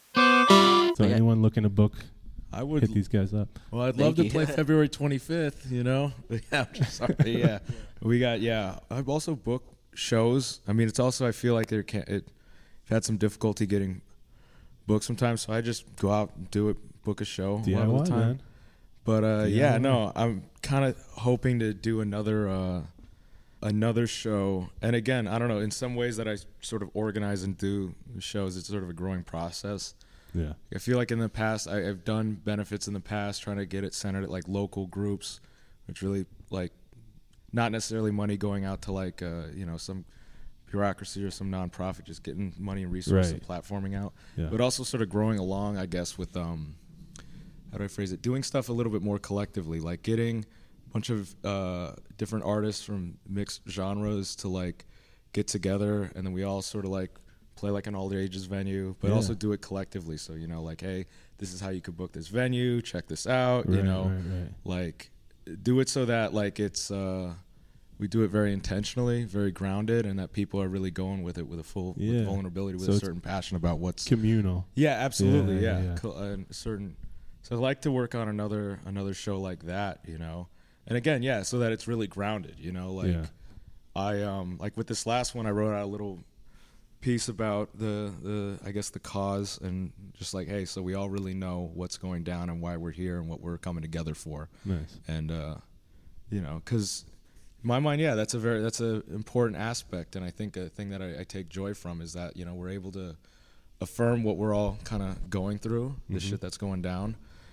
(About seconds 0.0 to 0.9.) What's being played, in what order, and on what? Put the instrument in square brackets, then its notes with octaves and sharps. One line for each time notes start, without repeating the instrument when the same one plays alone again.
[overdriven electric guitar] B3 [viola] C5 [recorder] D6
[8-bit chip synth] G3 [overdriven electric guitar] F4 E5 [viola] B5